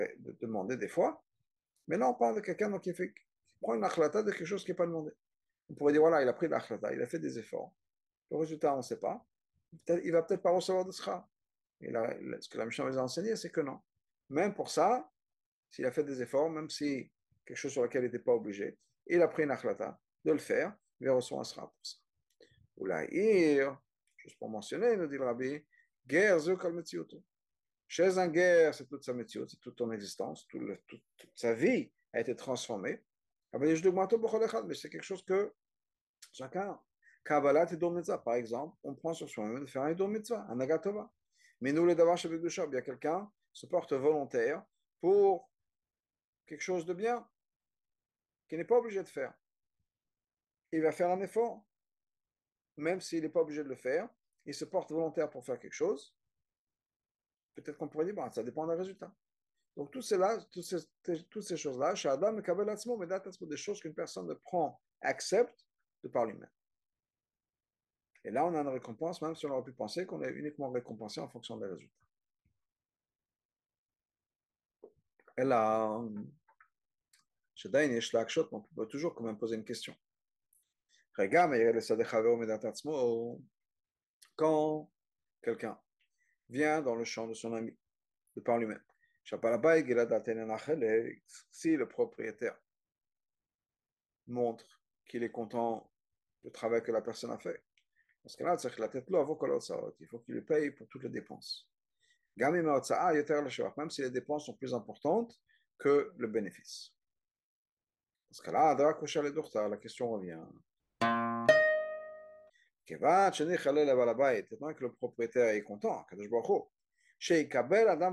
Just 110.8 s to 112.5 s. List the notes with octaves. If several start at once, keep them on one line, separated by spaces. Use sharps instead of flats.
A#2
D#5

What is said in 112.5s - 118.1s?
Maintenant que le propriétaire est content,